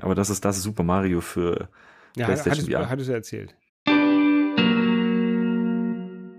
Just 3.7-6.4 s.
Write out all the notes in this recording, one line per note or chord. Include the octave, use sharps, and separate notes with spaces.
D4 G4 B4
F#3 A#3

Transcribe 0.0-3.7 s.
Aber das ist das Super Mario für Ja, PlayStation hattest, VR. hattest du erzählt.